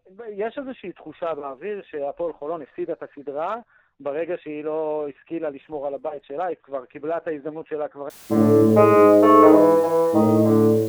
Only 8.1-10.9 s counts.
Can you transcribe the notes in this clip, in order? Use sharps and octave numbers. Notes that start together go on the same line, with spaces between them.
A2 D3
A2
G#3
G#2
A3
D#3
E3
E3
A2 D#3
D3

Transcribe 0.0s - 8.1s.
יש איזושהי תחושה באוויר שהפועל חולון הפסידה את הסדרה, ברגע שהיא לא השכילה לשמור על הבית שלה, היא כבר קיבלה את ההזדמנות שלה, כבר